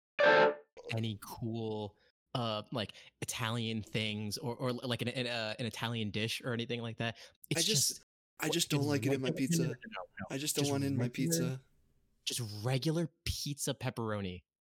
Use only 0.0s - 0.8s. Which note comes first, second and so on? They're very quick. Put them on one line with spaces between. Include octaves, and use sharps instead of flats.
D5 C5 A4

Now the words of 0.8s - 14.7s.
any cool uh like Italian things or or like an an, uh, an Italian dish or anything like that. It's I just, I just don't like it in my pizza. no, no, no, no. I just don't Just want it in my pizza. Just regular pizza pepperoni